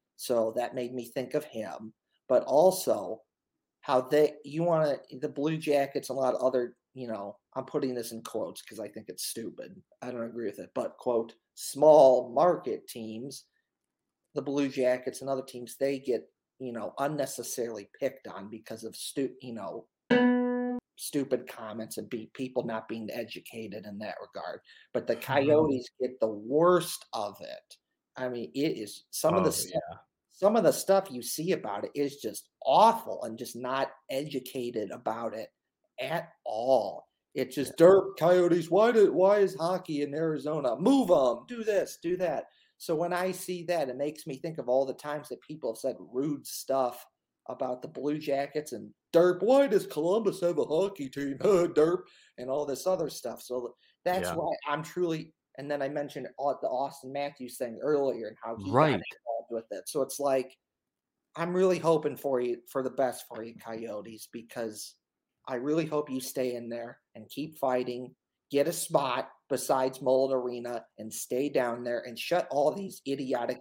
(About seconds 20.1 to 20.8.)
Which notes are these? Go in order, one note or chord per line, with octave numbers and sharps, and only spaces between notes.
B3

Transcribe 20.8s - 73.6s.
stupid comments and be people not being educated in that regard. But the mm-hmm. Coyotes get the worst of it. I mean, it is some oh, of the stuff, yeah. some of the stuff you see about it is just awful and just not educated about it at all. It's just yeah. dirt coyotes. Why did why is hockey in Arizona? Move them, do this, do that. So when I see that, it makes me think of all the times that people have said rude stuff about the Blue Jackets and Derp. Why does Columbus have a hockey team? Derp and all this other stuff. So that's yeah. why I'm truly. And then I mentioned the Auston Matthews thing earlier and how he right. got involved with it. So it's like I'm really hoping for you for the best for you, Coyotes, because I really hope you stay in there and keep fighting. Get a spot besides Mullet Arena and stay down there and shut all these idiotic